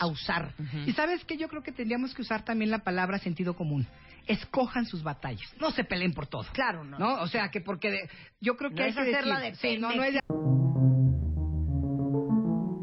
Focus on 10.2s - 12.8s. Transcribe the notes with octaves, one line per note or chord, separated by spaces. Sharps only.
D#3
C3
E3
C3
C3
D#2
D#2
D#3
D#2
C#3
C#3
C#3
A4
A3
E3
F#3